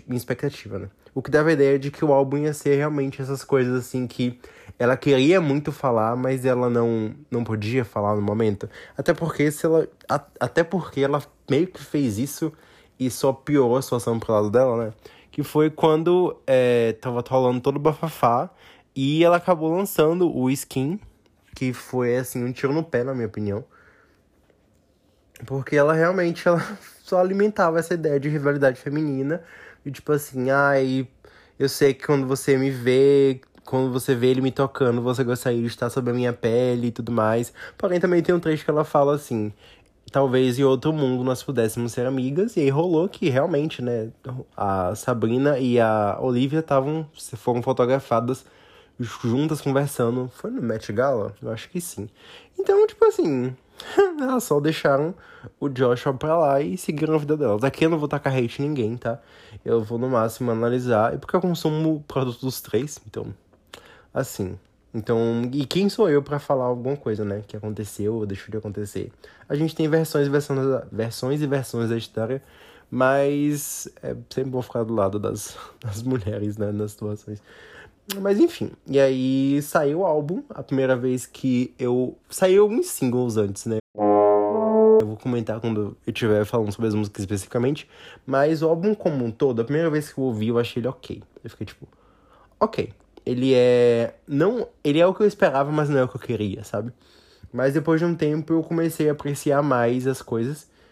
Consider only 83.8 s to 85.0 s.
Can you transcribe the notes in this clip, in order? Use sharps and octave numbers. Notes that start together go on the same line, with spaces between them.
G#2
A3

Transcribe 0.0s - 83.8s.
Minha expectativa, né? O que dava a ideia de que o álbum ia ser realmente essas coisas assim que ela queria muito falar, mas ela não, não podia falar no momento. Até porque se ela. A, até porque ela meio que fez isso e só piorou a situação pro lado dela, né? Que foi quando é, tava rolando todo o bafafá e ela acabou lançando o Skin, que foi assim um tiro no pé, na minha opinião. Porque ela realmente ela só alimentava essa ideia de rivalidade feminina. E tipo assim, ai, eu sei que quando você me vê, quando você vê ele me tocando, você gostaria de estar sobre a minha pele e tudo mais. Porém, também tem um trecho que ela fala assim: talvez em outro mundo nós pudéssemos ser amigas. E aí rolou que realmente, né, a Sabrina e a Olivia estavam, foram fotografadas juntas conversando. Foi no Met Gala? Eu acho que sim. Então, tipo assim, elas só deixaram o Joshua pra lá e seguiram a vida delas. Aqui eu não vou tacar hate em ninguém, tá? Eu vou no máximo analisar. E porque eu consumo produtos dos três, então. Assim. Então, e quem sou eu para falar alguma coisa, né? Que aconteceu ou deixou de acontecer. A gente tem versões e versões, versões e versões da história, mas é sempre bom ficar do lado das, das mulheres, né? Nas situações. Mas enfim, e aí saiu o álbum, a primeira vez que eu. Saiu uns singles antes, né?